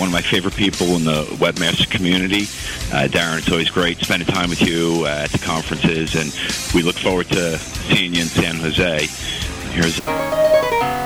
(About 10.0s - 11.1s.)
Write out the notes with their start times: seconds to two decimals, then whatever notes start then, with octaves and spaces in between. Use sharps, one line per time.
10.07 D#3 A#3 C#4 A#4
10.19 C#5
10.32 D#5
10.44 D#5
10.53 C#5
10.62 B4
10.72 A#4
10.81 C#3 F#3 B3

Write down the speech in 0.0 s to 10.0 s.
one of my favorite people in the webmaster community. Uh, Darren, it's always great spending time with you uh, at the conferences, and we look forward to seeing you in San Jose. Here's